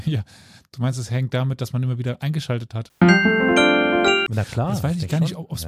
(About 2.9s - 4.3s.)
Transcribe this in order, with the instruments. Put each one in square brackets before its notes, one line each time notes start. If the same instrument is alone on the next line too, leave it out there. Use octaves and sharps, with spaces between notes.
[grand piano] F3
[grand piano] G3 [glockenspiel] G6 C7 F7
[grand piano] A3
C4
F4
[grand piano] D4 [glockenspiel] F6 D7 G7
[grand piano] F4
[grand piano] G4 [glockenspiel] F6 D7 F7